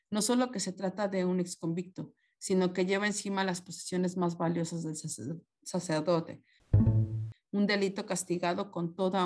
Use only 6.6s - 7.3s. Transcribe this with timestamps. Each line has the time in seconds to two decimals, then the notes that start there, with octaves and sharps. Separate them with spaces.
6.73 G#2
6.80 A3
6.86 A2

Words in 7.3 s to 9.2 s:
un delito castigado con toda